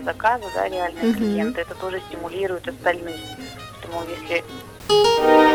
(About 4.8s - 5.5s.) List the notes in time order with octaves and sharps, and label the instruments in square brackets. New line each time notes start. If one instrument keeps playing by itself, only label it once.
[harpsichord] G#4
A#4
[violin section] B3 D#4 G4 A#4 D#5